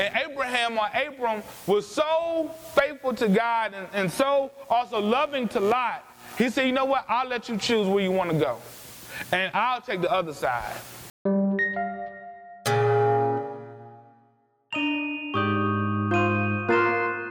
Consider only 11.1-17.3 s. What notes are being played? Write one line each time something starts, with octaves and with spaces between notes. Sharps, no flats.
G3
A#6
F5
A#2 C#3
D4 D#5 A#5 D#7 F7
G#2 G4 D5 C#6 D#6 G6
F4 C5 F5 G6 D#7
A#3 F4 A#4 C6 F#6 A6 E7